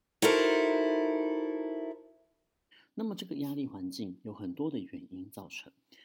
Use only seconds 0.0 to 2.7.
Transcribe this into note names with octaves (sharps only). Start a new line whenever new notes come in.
D#4 E4 F#4 A4 A#4 C5